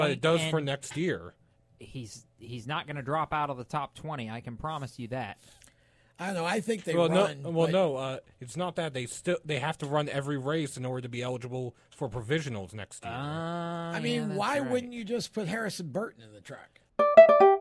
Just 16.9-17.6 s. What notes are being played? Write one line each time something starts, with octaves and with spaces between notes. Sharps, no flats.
D5
E5
D5
G4